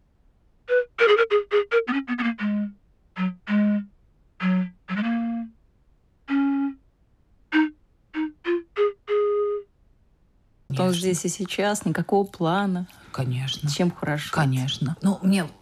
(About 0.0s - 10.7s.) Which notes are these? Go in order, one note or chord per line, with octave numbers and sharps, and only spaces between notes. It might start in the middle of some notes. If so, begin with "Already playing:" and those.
B4
A#4
G#4
A#4
G#4
G#4
A#4
B3
C#4
B3
B3
A#3
G#3
F#3
G#3
F#3
F#3
G#3
A#3
C#4
D#4
D#4
F4
G#4
G#4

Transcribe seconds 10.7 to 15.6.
вот он здесь и сейчас, никакого плана. Конечно. Чем хорошо? Конечно. Ну, мне